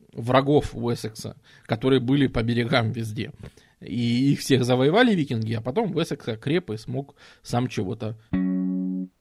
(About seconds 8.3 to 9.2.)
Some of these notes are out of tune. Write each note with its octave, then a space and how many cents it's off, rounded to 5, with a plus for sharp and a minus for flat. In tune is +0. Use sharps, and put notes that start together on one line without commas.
F#3 +15 C#4 +0